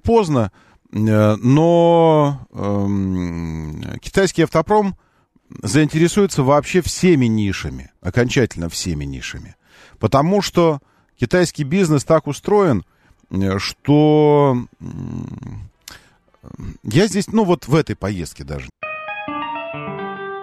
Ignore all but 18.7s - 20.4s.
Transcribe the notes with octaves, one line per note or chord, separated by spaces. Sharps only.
D#5
G#5
D4
A#5
E5
D3
G3
G4
G4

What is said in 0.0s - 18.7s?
поздно Э, но э, китайский автопром заинтересуется вообще всеми нишами, окончательно всеми нишами. Потому что китайский бизнес так устроен, э, что я здесь, ну вот в этой поездке даже,